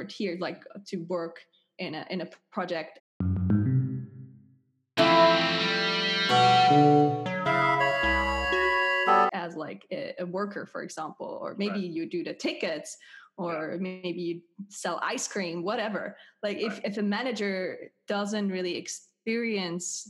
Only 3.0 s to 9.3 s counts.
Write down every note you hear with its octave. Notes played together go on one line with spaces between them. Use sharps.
F#2
F#2
G#2
C3
F2 E3 A3 C4 E4
G3
B2
D3
F#3
C#3 E4 E5 F5
C#5 B5
C2
F#4
G3 B3 A4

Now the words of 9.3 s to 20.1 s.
as like a, a worker for example or maybe right. you do the tickets or yeah. maybe you sell ice cream whatever like right. if if a manager doesn't really experience